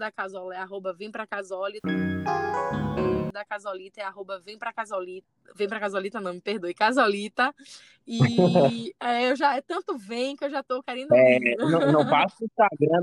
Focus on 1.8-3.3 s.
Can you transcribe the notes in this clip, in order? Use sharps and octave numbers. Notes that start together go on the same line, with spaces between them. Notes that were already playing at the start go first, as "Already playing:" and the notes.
F#2 D#3 G#6
F4 G4 G#4 G#5
B4 C#5
D2 G#2 B3
D#2 A2 F#3 D#4 C5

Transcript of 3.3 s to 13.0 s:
da Casolita é arroba Vem Pra Casolita. Vem Pra Casolita, não, me perdoe, Casolita. E é, eu já, é tanto vem que eu já tô querendo. É, não, não passa o Instagram